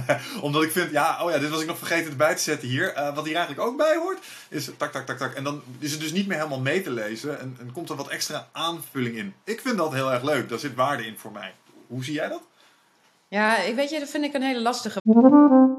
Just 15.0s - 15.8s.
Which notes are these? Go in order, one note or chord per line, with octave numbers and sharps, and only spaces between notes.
A3
A#3
C4
D4
C4